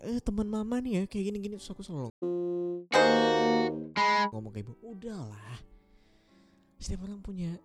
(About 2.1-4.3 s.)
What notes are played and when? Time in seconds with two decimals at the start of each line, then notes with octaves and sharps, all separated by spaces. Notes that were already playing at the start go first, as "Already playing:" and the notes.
2.22 F3
2.94 D#2 B2 A#3 F#4 G#4 C5
3.97 G#3 B5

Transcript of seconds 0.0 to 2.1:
eh teman mama nih ya kayak gini gini terus aku selalu